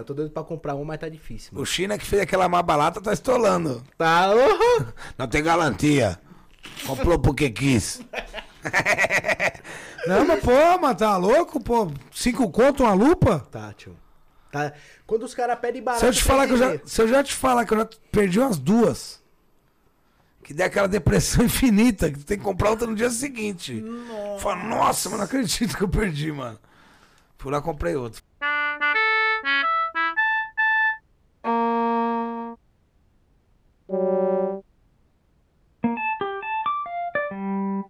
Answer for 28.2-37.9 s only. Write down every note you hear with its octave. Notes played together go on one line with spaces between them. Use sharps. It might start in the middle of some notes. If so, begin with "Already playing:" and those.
D4
D4
A4
C#4
E5
E4
A5
A5
A#3
F#3 G3
A#3
A5
G4
A5
D6
F5
D5
G3